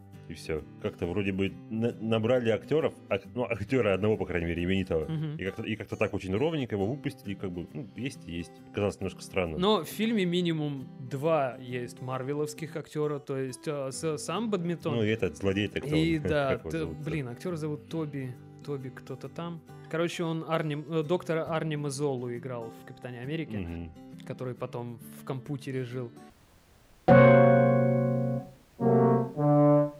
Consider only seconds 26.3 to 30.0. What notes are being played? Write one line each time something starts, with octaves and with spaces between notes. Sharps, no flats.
C3 F#3 A#3 C5 C#5 F#5
C3 F#3 A3 A#3
D3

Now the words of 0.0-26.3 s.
И все. Как-то вроде бы на- набрали актеров, ак- ну, актера одного, по крайней мере, именитого. Мгм. И как-то, и как-то так очень ровненько его выпустили, как бы, ну, есть и есть. Казалось немножко странно. Но в фильме минимум два есть марвеловских актера, то есть э, с- сам Бадминтон. Ну, и этот злодей-то кто? и он? да, т- блин, актера зовут Тоби, Тоби кто-то там. Короче, он Арни, э, доктора Арни Мазолу играл в Капитане Америки, Мгм. который потом в компьютере жил.